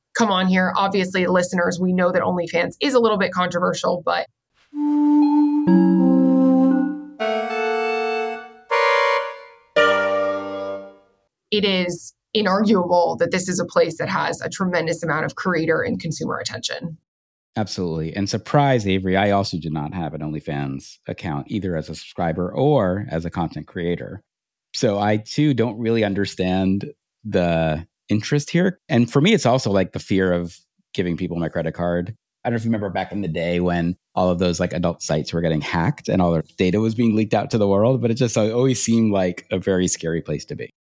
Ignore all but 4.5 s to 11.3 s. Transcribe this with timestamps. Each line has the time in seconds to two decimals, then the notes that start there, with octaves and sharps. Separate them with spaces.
4.74 D4
5.22 G#5
5.67 F#3 C#4 E4 A#5
5.97 C4
6.71 D4
7.20 A3 A#3 F#5
7.50 A4
8.71 A#4 B4 C#5 D5 C6
9.76 G2 A#4 D5